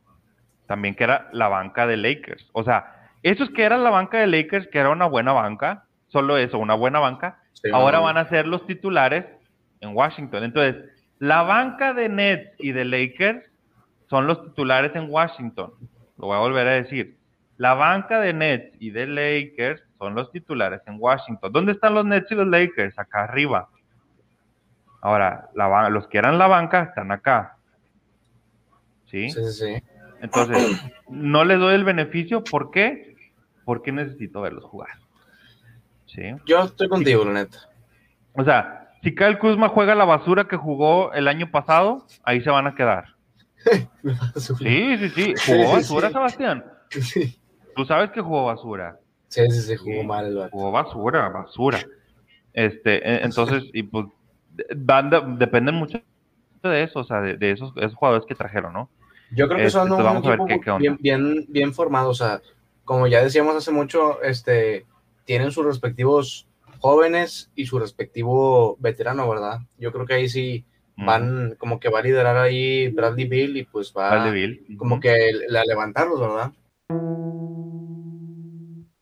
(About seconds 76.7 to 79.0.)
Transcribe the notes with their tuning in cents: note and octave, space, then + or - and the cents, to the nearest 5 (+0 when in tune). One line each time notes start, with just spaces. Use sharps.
E3 +0 F4 -35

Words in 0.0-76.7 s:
También que era la banca de Lakers. O sea, esos que eran la banca de Lakers, que era una buena banca, solo eso, una buena banca, ahora van a ser los titulares en Washington. Entonces, la banca de Nets y de Lakers son los titulares en Washington. Lo voy a volver a decir. La banca de Nets y de Lakers son los titulares en Washington. ¿Dónde están los Nets y los Lakers? Acá arriba. Ahora, los que eran la banca están acá. ¿Sí? Sí, sí. Entonces, no les doy el beneficio. ¿Por qué? Porque necesito verlos jugar. Yo estoy contigo, la neta. O sea, si Kyle Kuzma juega la basura que jugó el año pasado, ahí se van a quedar. sí, sí, sí. ¿Jugó basura, Sebastián? Sí. Tú sabes que jugó basura. Sí, sí, sí, jugó mal el Jugó basura, basura. Este, e, entonces, y pues, dependen mucho de eso, o sea, de, esos, jugadores que trajeron, ¿no? Yo creo que son este, un equipo bien, bien, bien formado, o sea, como ya decíamos hace mucho, este, tienen sus respectivos jóvenes y su respectivo veterano, ¿verdad? Yo creo que ahí sí van, como que va a liderar ahí Bradley Bill y pues va como que a levantarlos, ¿verdad?